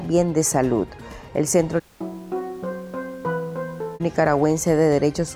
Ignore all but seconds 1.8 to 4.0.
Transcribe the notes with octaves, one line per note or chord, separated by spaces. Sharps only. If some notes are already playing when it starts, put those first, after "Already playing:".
F#3 E4
C4 F#4
F#3 C5
C4 C5
E3 B4
B3 C5
A4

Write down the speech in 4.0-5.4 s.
Nicaragüense de Derechos